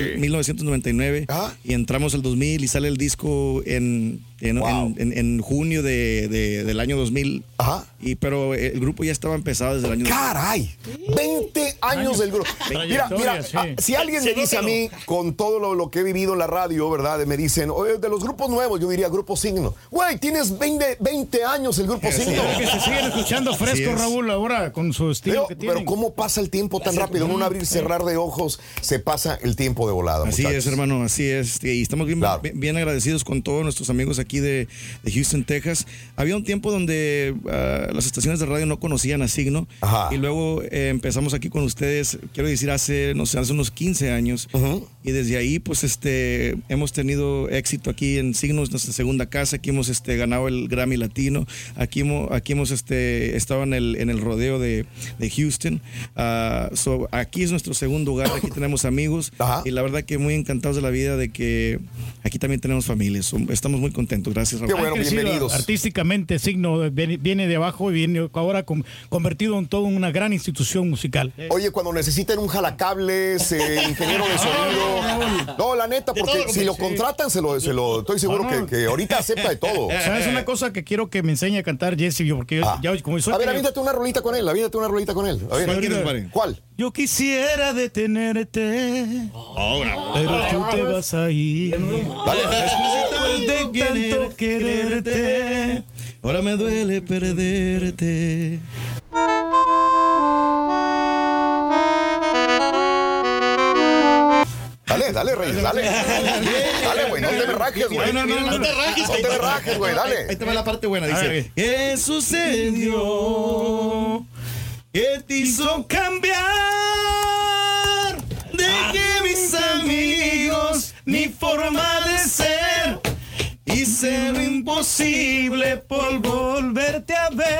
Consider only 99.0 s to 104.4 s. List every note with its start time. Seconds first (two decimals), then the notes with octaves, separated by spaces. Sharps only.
99.14 E4 A#4
99.27 A4
99.52 C5
99.65 E4 C5
99.91 E4
100.16 D4
100.68 F#4
101.69 D#4 E4
102.21 D#4
102.33 B3
102.46 B3
102.59 C#4
102.72 C#4 F#4
103.23 B3
103.40 B3
103.57 C4
103.74 B3 D#4
104.00 D4
104.25 C4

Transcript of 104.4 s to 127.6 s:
Dale, dale, Reyes, dale. Dale, güey, no te me rajes, güey. No, no, no, no te rajes, no te me rajes, güey, Ahí dale. te va la parte buena. Dice. ¿Qué sucedió? ¿Qué te hizo cambiar? De que mis amigos, mi forma de ser, hice lo imposible por volverte a ver.